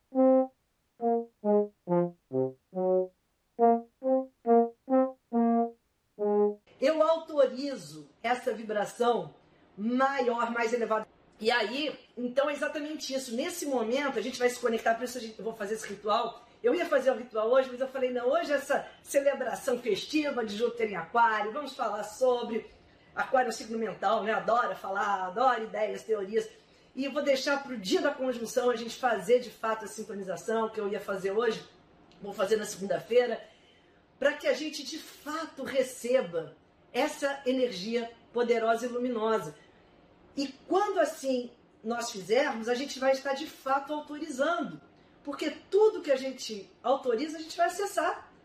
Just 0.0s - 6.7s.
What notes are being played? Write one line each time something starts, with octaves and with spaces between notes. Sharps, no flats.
C4
A#3
G#3
F3
C3
F#3
A#3
C4
A#3
C4
A#3
G#3